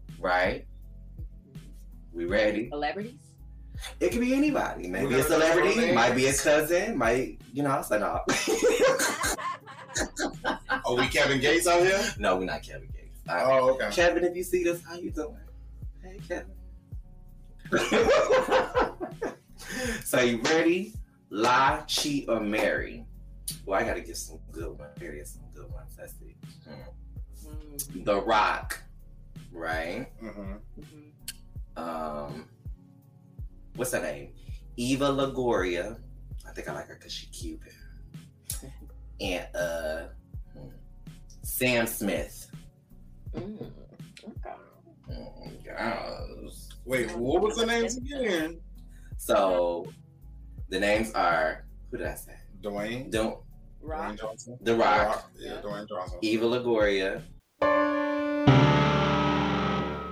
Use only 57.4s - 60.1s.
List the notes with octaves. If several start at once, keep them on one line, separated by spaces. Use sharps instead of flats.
D4 C#5 D5 C6
D2 C3 F#3 G#3